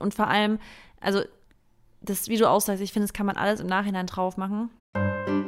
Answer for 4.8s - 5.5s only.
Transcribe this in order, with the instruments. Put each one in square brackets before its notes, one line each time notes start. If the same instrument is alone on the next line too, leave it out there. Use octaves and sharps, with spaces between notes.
[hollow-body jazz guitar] G2 [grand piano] C5
[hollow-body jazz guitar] G3 D4